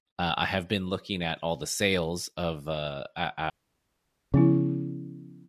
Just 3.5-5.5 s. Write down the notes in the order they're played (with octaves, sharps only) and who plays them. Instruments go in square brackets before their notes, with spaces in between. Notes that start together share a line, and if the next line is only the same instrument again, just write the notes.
[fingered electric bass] C#3 [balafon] F3 B3 E4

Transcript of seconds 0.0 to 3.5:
uh, I have been looking at all the sales of uh,